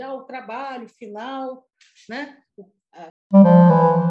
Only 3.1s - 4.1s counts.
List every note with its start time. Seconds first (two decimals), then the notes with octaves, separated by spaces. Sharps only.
3.33 G3
3.44 F3
3.69 E3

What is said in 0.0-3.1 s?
Ah, o trabalho final, né? a